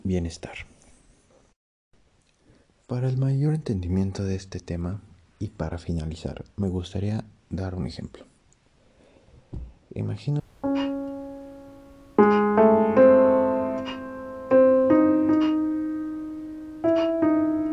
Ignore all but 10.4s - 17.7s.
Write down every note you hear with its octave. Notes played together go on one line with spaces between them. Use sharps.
C#4
G#3
A3
C4
C4
D#4
D#4
E4
D#4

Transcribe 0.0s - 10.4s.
bienestar. Para el mayor entendimiento de este tema y para finalizar, me gustaría dar un ejemplo. Imagina